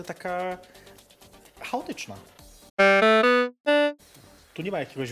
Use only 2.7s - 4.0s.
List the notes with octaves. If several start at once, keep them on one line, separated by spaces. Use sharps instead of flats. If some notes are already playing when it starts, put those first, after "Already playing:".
G3
A3
B3
D4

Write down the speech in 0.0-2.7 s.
taka chaotyczna.